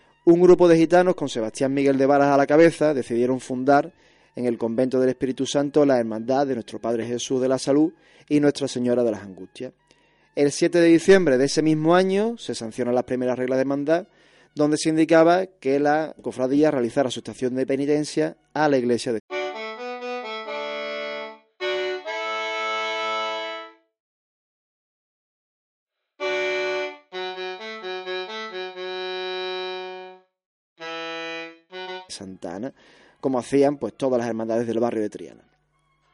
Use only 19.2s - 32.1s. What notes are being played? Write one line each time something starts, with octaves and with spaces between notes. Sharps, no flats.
D4 F#4
A3
B3
B3
A3
A3 D4
D4 F#4
E4 A4
D4 F#4
F#3
F#3
A3
F#3
F#3
A3
F#3
F#3
E3
F#3
F#3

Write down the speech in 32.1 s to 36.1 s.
Santa Ana, como hacían pues todas las hermandades del barrio de Triana.